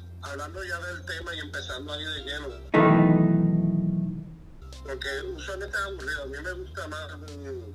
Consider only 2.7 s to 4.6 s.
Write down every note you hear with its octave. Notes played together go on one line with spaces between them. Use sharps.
B1 D#3 E3 A3 D#4